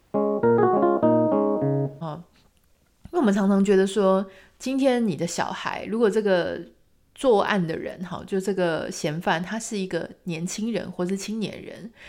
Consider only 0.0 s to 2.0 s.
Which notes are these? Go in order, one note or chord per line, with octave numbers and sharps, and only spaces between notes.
G#3 C#4
A#2 A#4
G#4
F#4
G#3 C#4
F4
A#2 D#4
G#3 C#4
C#3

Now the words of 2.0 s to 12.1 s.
哈，因为我们常常觉得说，今天你的小孩，如果这个作案的人，哈，就这个嫌犯，他是一个年轻人或是青年人，